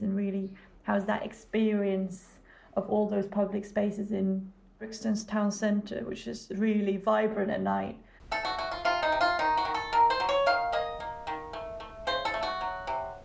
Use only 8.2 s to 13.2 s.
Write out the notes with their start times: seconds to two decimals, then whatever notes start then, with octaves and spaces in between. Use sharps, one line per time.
8.31 A3 A4
8.45 F#4
8.58 A3 F#4
8.71 F4
8.85 C3 F4
9.03 D#4
9.12 C3
9.21 F4
9.39 D#3 D#4
9.57 F#4
9.65 D#3
9.74 A4
9.93 D#3 A#4
10.10 C5
10.20 F#3
10.29 C#5
10.46 D#3 F5
10.72 A#3 D#5
11.00 A#3
11.27 D#3
11.53 A3
11.80 A3
12.07 C#3 C5
12.25 A4
12.34 A3
12.43 F#4
12.61 F#3
12.87 C3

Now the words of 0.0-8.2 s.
And really, how's that experience of all those public spaces in Brixton's town centre, which is really vibrant at night?